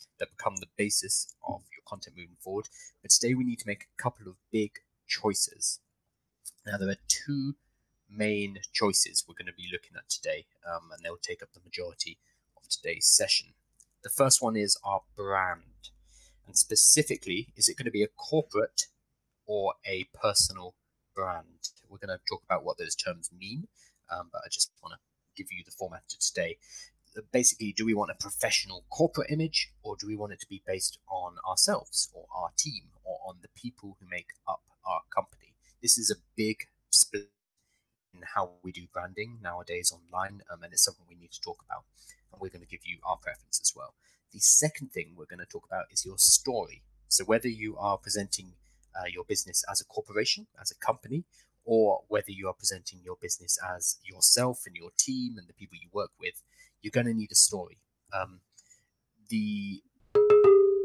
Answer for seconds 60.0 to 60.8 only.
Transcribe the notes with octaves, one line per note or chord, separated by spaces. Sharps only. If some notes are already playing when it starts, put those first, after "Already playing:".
G#4
G#4
G4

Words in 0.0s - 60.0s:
that become the basis of your content moving forward. But today we need to make a couple of big choices. Now, there are two main choices we're going to be looking at today, um, and they'll take up the majority of today's session. The first one is our brand. And specifically, is it going to be a corporate or a personal brand? We're going to talk about what those terms mean, um, but I just want to give you the format today basically, do we want a professional corporate image or do we want it to be based on ourselves or our team or on the people who make up our company? This is a big split in how we do branding nowadays online, um, and it's something we need to talk about. And we're going to give you our preference as well. The second thing we're going to talk about is your story. So, whether you are presenting uh, your business as a corporation, as a company, or whether you are presenting your business as yourself and your team and the people you work with, you're going to need a story. Um, the